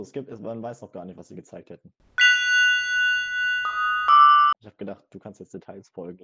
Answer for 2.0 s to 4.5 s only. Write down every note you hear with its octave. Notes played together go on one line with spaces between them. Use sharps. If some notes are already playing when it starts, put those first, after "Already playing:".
F#6 B6 F7
D#6
D6 E6